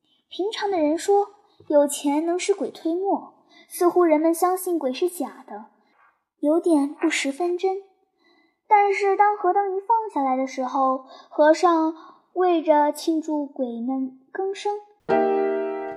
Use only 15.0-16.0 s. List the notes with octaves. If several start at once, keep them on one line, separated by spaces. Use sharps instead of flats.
A#3 D#4 G4 E5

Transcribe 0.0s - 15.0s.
平常的人说，有钱能使鬼推磨。似乎人们相信鬼是假的，有点不十分真。但是当河灯一放下来的时候，和尚为着庆祝鬼们更生，